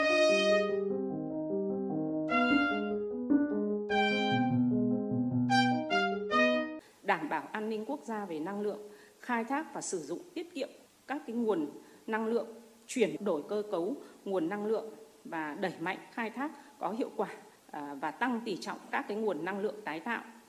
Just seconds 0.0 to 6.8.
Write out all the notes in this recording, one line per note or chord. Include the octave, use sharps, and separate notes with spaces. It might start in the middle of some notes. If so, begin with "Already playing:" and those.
Already playing: D4 D#5
F4
G3
G#4
G3
C4
D#3
D#4
G3
C4
D#3
D#4
B3 F5
D4
G#3
G#4
B3
D4
G#3
G#4
G#3 G5
C4
B2
B2
G#3
C4
B2
B2
B3 G5
D#4
G3 F5
G#4
B3 D#5
D#4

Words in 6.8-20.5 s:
đảm bảo an ninh quốc gia về năng lượng, khai thác và sử dụng tiết kiệm các cái nguồn năng lượng, chuyển đổi cơ cấu nguồn năng lượng và đẩy mạnh khai thác có hiệu quả à, và tăng tỷ trọng các cái nguồn năng lượng tái tạo